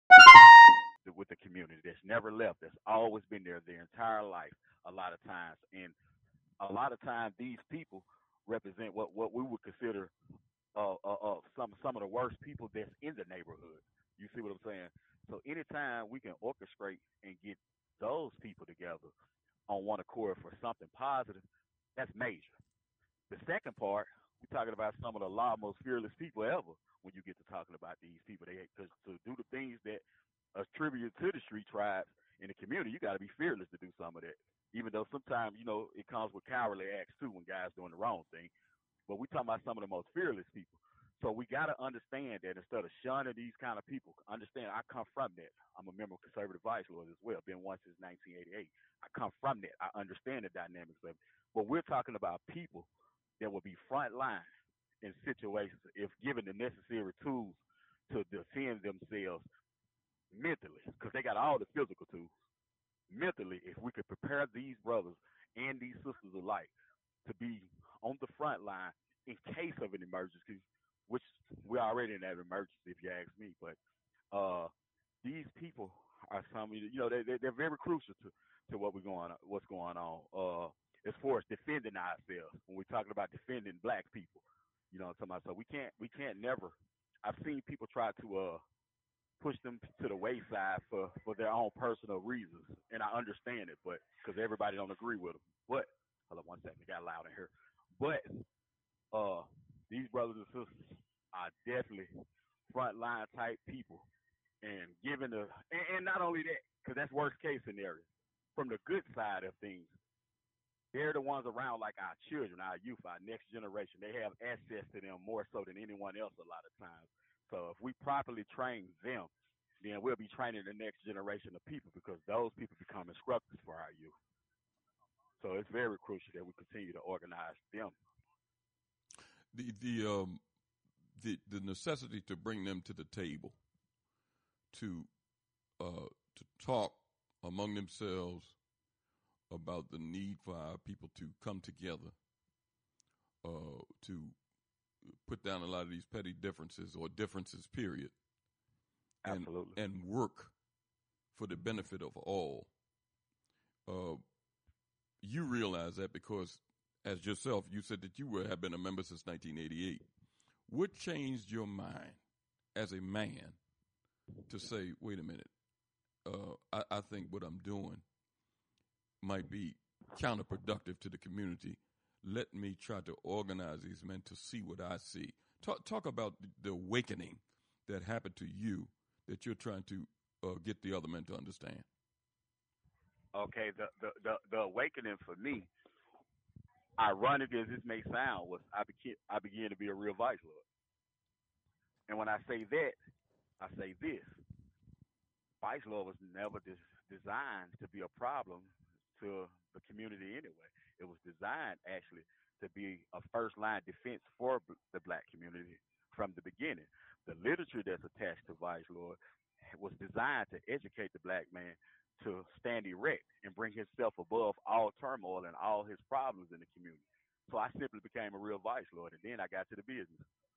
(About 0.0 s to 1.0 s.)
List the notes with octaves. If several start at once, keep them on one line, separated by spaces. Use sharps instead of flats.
F#5
F6
C6
A#5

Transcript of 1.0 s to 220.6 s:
with the community that's never left, that's always been there their entire life. A lot of times, and a lot of times these people represent what what we would consider uh, uh, uh, some some of the worst people that's in the neighborhood. You see what I'm saying? So anytime we can orchestrate and get those people together on one accord for something positive, that's major. The second part, we're talking about some of the law most fearless people ever when you get to talking about these people. They because to do the things that attributed to the street tribes in the community, you got to be fearless to do some of that. Even though sometimes you know it comes with cowardly acts too when guys doing the wrong thing. But we talking about some of the most fearless people. So we got to understand that instead of shunning these kind of people, understand I come from that. I'm a member of conservative vice lords as well. Been one since 1988. I come from that. I understand the dynamics of it. But we're talking about people that will be front line in situations if given the necessary tools to defend themselves mentally, because they got all the physical tools. Mentally, if we could prepare these brothers and these sisters alike to be on the front line in case of an emergency, which we're already in that emergency, if you ask me. But uh, these people are some, you know, they, they're very crucial to, to what we're going, what's going on. Uh, as far as defending ourselves, when we're talking about defending black people, you know, what I'm talking about. So we can't, we can't never. I've seen people try to uh, push them to the wayside for for their own personal reasons, and I understand it, but because everybody don't agree with them. But hold on one second, it got loud in here. But uh, these brothers and sisters are definitely frontline type people. And given the, and, and not only that, because that's worst case scenario. From the good side of things, they're the ones around like our children, our youth, our next generation. They have access to them more so than anyone else a lot of times. So if we properly train them, then we'll be training the next generation of people because those people become instructors for our youth. So it's very crucial that we continue to organize them the the um the the necessity to bring them to the table to uh to talk among themselves about the need for our people to come together uh to put down a lot of these petty differences or differences period and Absolutely. and work for the benefit of all uh you realize that because as yourself, you said that you were, have been a member since 1988. What changed your mind as a man to say, wait a minute, uh, I, I think what I'm doing might be counterproductive to the community. Let me try to organize these men to see what I see. Talk, talk about the awakening that happened to you that you're trying to uh, get the other men to understand. Okay, the, the, the, the awakening for me ironic as this may sound, was I began I began to be a real vice lord. And when I say that, I say this: vice lord was never des- designed to be a problem to the community anyway. It was designed actually to be a first line defense for the black community from the beginning. The literature that's attached to vice lord was designed to educate the black man to stand erect and bring himself above all turmoil and all his problems in the community. So I simply became a real vice lord, and then I got to the business.